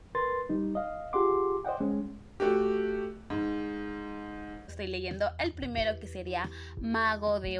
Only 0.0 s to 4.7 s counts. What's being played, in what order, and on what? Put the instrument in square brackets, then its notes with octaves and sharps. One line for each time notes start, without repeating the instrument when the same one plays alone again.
[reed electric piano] A#4 B4 C6 A6
G3 D#4
D#5 F5
F4 G4 G#4 F#5 C6 D6
C5 D5 D#5 F#5 G5
G#3 C#4
[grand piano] A3 F#4 G4
G#2